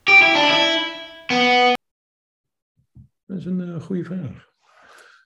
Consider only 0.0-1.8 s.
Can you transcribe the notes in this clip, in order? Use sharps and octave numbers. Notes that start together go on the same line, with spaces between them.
G4
E4
D4
E4
B3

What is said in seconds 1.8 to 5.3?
Dat is een uh, goede vraag.